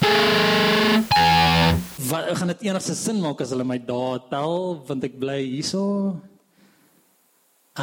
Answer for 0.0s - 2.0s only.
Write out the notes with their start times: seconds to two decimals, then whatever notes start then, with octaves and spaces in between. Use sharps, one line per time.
0.03 A3 G#4
1.12 E2 G#5